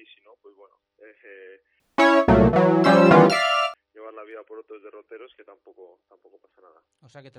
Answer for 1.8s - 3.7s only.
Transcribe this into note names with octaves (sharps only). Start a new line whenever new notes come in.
C#4 E4 C#5
C2 A#2 F#3 A3 A#3
E3 F#3
F3 G3 C#4 C5 E6
D#3 E3 G3 B3 C#4 F4
D5 E5 F5 F6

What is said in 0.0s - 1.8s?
y si no pues bueno eh,